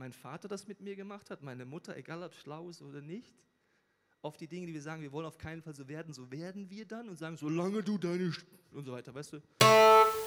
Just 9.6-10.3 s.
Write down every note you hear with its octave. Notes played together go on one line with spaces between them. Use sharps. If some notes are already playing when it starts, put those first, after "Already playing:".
A3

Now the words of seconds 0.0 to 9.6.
mein Vater das mit mir gemacht hat, meine Mutter, egal ob schlau ist oder nicht. Auf die Dinge, die wir sagen, wir wollen auf keinen Fall so werden, so werden wir dann und sagen, solange du deine St und so weiter, weißt du,